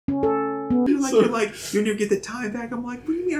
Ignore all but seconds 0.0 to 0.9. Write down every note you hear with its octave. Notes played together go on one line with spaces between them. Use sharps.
C#4
A4
B3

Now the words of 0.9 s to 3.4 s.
You're like So- you're like you'll never get the time back. I'm like, what do you mean?